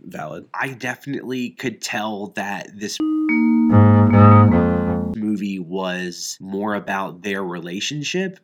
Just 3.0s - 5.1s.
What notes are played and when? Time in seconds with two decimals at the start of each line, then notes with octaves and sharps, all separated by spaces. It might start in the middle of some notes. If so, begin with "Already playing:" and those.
Already playing: D#4
3.29 A#3
3.70 G#2
4.10 G#2 A#3
4.32 A#3
4.51 F2 G#3